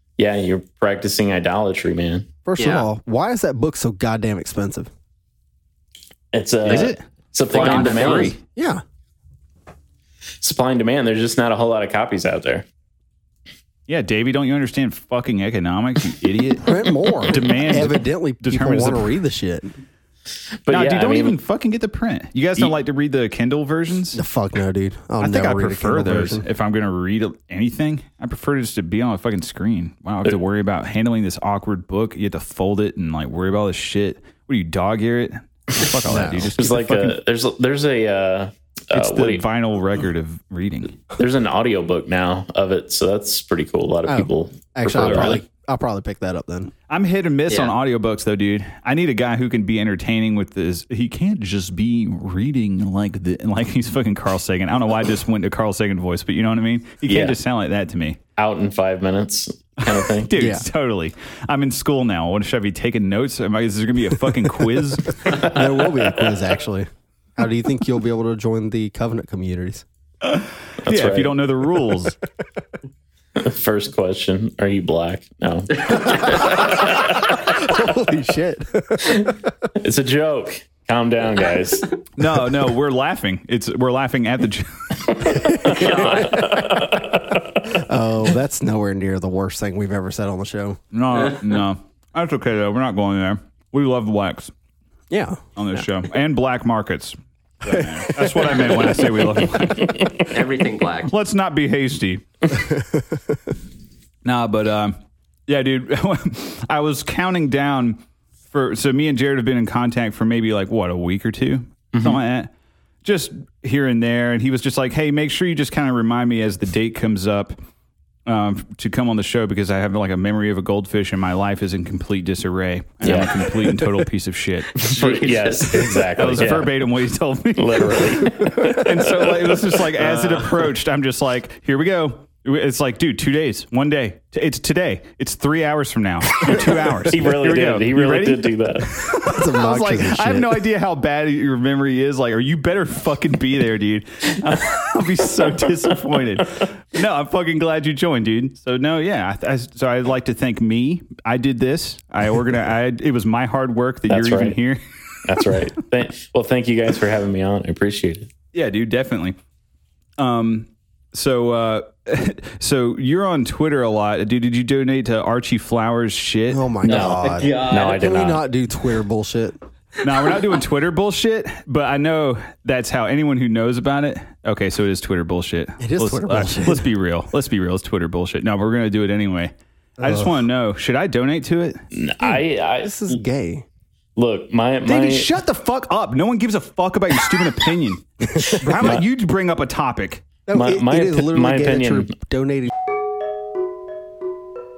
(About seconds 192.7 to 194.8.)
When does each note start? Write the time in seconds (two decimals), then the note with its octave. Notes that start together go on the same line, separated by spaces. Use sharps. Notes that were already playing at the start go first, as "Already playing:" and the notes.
Already playing: F#5
192.88 G#4
193.21 D#5
193.55 F#4
193.88 D#5
194.21 F#4
194.56 B4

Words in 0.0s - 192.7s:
Yeah, you're practicing idolatry, man. First of all, why is that book so goddamn expensive? It's a Is it? supply The and demand. Mary. Yeah, Supply and demand. There's just not a whole lot of copies out there. Yeah, Davey, don't you understand fucking economics, you idiot? print more. Demand Evidently, people determines want to read the shit. But no, yeah, dude, don't mean, even fucking get the print. You guys don't You- like to read the Kindle versions? The fuck no, dude. I'll I think I prefer those. version. If I'm going to read anything, I prefer just to be on a fucking screen. Wow, I don't have to worry about handling this awkward book. You have to fold it and like worry about all this shit. What do you dog ear it? Fuck all that, dude. Just There's like the fucking, a there's there's a uh, it's uh, the what you- vinyl record of reading. there's an audiobook now of it, so that's pretty cool. A lot of Oh, people Actually, I'll probably that. I'll probably pick that up then. I'm hit and miss Yeah. on audiobooks though, dude. I need a guy who can be entertaining with this. He can't just be reading like the like he's fucking Carl Sagan. I don't know why I just went to Carl Sagan voice, but you know what I mean. He can't Yeah. just sound like that to me. out in five minutes. Kind of thing. Dude, Yeah. totally. I'm in school now. What should I be taking notes? Am I, is there gonna be a fucking quiz? There will be a quiz actually. How do you think you'll be able to join the covenant communities? yeah, if you don't know the rules. First question: Are you black? No, Holy shit! it's a joke. Calm down, guys. No, no, we're laughing. It's we're laughing at the. j- Oh, that's nowhere near the worst thing we've ever said on the show. No, no, that's okay though. We're not going there. We love blacks Yeah. on this show and black markets. That's what I meant when I say we love. Everything black. Let's not be hasty. nah, but um, yeah, dude. I was counting down for so me and Jared have been in contact for maybe like what a week or 2 something like that. Just here and there, and he was just like, "Hey, make sure you just kind of remind me as the date comes up." Um, to come on the show because I have like a memory of a goldfish and my life is in complete disarray and I'm a complete and total piece of shit. yes, exactly. That was yeah. verbatim what he told me. Literally. And so like, it was just like as it approached, I'm just like, here we go. It's like, dude, two days, one day. It's today. It's three hours from now. Two hours. He really did. go. He really did do that. That's I was like, obnoxious I have no idea how bad your memory is. Like, or you better fucking be there, dude. I'll be so disappointed. No, I'm fucking glad you joined, dude. So no, yeah. I, I, so I'd like to thank me. I did this. I organized. I, it was my hard work that That's you're even here. That's right. Thank, well, thank you guys for having me on. I appreciate it. Yeah, dude, definitely. Um, so, uh, so you're on Twitter a lot, dude. Did you donate to Archie Flowers shit? Oh my No. god! No, I did Can we not. not do Twitter bullshit? No, we're not doing Twitter bullshit, but I know that's how anyone who knows about it. Okay, so it is Twitter bullshit. It is let's, Twitter uh, bullshit. let's be real. Let's be real. It's Twitter bullshit. No, we're gonna do it anyway. I just want to know: should I donate to it? I, I This is gay. look. My my David, shut the fuck up. No one gives a fuck about your stupid opinion. How about you bring up a topic? No, My- it- my it is literally my opinion- you're donating.